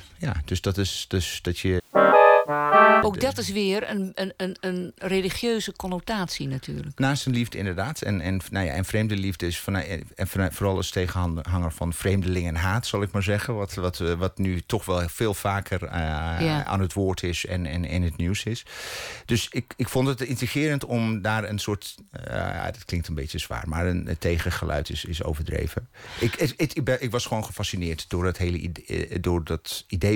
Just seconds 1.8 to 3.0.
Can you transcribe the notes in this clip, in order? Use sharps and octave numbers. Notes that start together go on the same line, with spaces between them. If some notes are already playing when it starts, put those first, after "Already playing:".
D#3 G3 A#3 C4 C#4
G#4 B4 D5 D#5 G#5 A5
D3
G#3 A3 G4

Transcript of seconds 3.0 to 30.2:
Ook dat is weer een, een, een, een religieuze connotatie natuurlijk. Naast een liefde, inderdaad. En, en, nou ja, en vreemde liefde is van, en van- vooral als tegenhanger van vreemdelingenhaat, zal ik maar zeggen. Wat, wat, eh, wat nu toch wel veel vaker eh, Ja. aan het woord is en, en in het nieuws is. Dus ik, ik vond het intrigerend om daar een soort. eh, ja, dat klinkt een beetje zwaar, maar een, een tegengeluid is, is overdreven. Ik, ik, ben- ik was gewoon gefascineerd door, het hele idee, eh, door dat idee